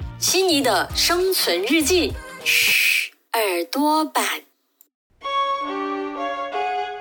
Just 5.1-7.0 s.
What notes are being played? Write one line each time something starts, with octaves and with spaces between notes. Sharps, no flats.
C#5 C#6
D4 G4
C#5 F5
G#4 F#5